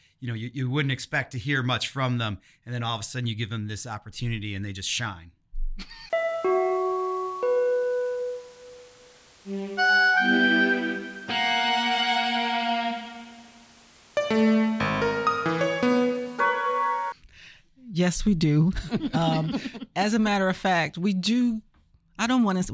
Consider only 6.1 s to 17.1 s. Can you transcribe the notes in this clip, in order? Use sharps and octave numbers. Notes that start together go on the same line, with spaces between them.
E5
F#4
B4
G3
F#5 G#5
G3 B3 E4 G5
A#3 F#5
D5
A3
G#1
A#4
D#6
E3
C#5
B3
A#4 B4 C#5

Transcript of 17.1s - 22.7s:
Yes, we do. Um, as a matter of fact, we do. I don't want to.